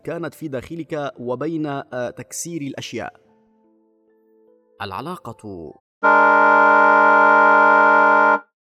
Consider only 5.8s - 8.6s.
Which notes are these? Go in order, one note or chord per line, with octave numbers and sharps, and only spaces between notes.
G#3 D4 A#4